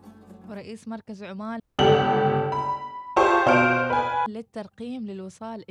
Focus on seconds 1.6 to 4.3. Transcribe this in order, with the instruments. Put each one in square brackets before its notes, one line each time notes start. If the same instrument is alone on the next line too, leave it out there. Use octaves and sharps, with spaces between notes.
[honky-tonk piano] G1 C#2 G4 A4 F#5 F#7
B5
F4 G4 G#4 C5 A5 C#6
B2 C5 F5 F6 D7
B4 G#5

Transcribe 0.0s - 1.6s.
ورئيس مركز عمان